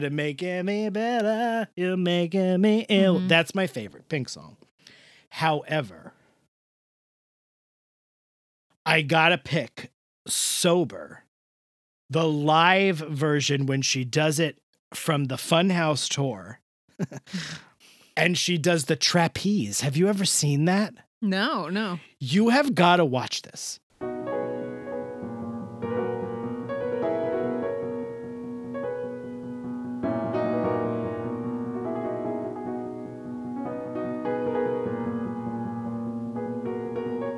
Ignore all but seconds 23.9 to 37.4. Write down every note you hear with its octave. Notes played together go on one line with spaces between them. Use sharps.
B2 D#4 F#4
B2
C#5
G#4 B4
B2
B2
B2 C#5
G#4 B4
B2
A#2
A#2
A#2
A#2 A#4
B4
F#4 A#4
A#2
A#2
B2
B2
C#5
B2 B4
A#4
B2 E4 G#4
B2 B4
F#4 A#4
B2
B2 A#4 C#5
B2
B2
B2
B2
B2
C#5
B2 G#4 B4
B2
B2
B2
B2
B2
A#2 C#4 E4
A#2
D#4 F#4
A#2
B4
A#2 F#4 A#4
A#2
A#2
B2
B2
B2
F#4
B2 E4 G#4
G#4
B2 D#4 F#4
B2 E4 G#4
B2 F#4
G#4
B2 D#4 F#4
B2
B2
B2
B2
C#4
B2 B3 D#4
B2
D#4 F#4
B2
B2 G#4 B4
B2 A#4
G#4 B4
B2
A#2
A#2
A#2
A#2
A#2
A#2
B2
B2
G#4 B4
B2
B2 F#4 A#4
B2
F#4 A#4
B2
C#5